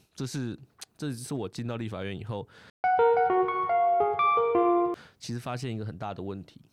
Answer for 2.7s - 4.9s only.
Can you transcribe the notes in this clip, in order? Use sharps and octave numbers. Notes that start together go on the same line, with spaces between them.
F#5
A#4
F#5
F#4
C#6
F5
G#4
D6
A#4
F4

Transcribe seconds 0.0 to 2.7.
这是这是我进到立法院以后，